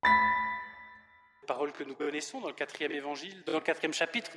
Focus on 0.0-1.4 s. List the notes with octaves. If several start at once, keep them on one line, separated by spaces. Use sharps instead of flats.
B5 A6 B6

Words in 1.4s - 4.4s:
paroles que nous connaissons dans le quatrième évangile, dans le quatrième chapitre